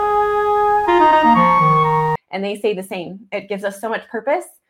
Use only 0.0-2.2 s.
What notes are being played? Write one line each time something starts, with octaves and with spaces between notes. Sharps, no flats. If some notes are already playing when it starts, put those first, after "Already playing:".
Already playing: G#4 G#5
F4 A#5
D#4
D#4
A#3
F3 C#6
D#3
A#5